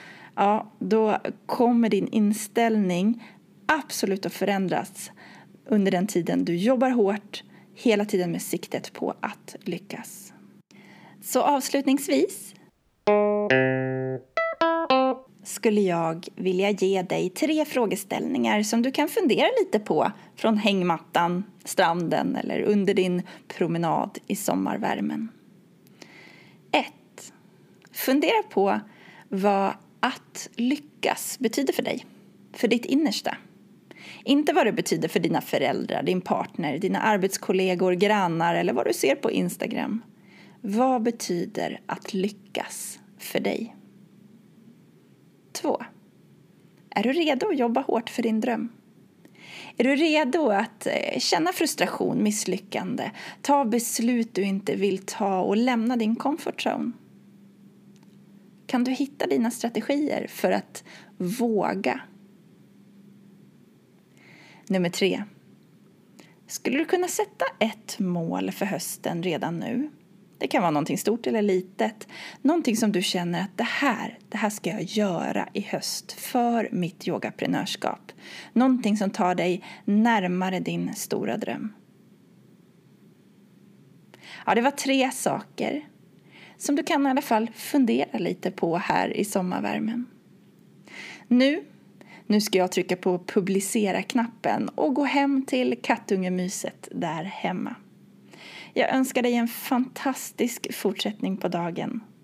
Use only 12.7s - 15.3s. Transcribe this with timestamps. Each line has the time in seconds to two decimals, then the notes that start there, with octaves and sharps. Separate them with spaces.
13.07 G#3
13.50 C3
14.37 E5
14.61 E4
14.90 C4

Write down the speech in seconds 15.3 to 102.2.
skulle jag vilja ge dig tre frågeställningar som du kan fundera lite på från hängmattan, stranden eller under din promenad i sommarvärmen. Fundera på vad att lyckas betyder för dig, för ditt innersta. Inte vad det betyder för dina föräldrar, din partner, dina arbetskollegor, grannar eller vad du ser på Instagram. Vad betyder att lyckas för dig? 2. Är du redo att jobba hårt för din dröm? Är du redo att eh, känna frustration, misslyckande, ta beslut du inte vill ta och lämna din comfort zone? Kan du hitta dina strategier för att våga Nummer tre. Skulle du kunna sätta ett mål för hösten redan nu? Det kan vara någonting stort eller litet. Någonting som du känner att det här, det här ska jag göra i höst för mitt yogaprenörskap. Någonting som tar dig närmare din stora dröm. Ja, det var tre saker som du kan i alla fall fundera lite på här i sommarvärmen. Nu nu ska jag trycka på publicera-knappen och gå hem till kattungemyset där hemma. Jag önskar dig en fantastisk fortsättning på dagen.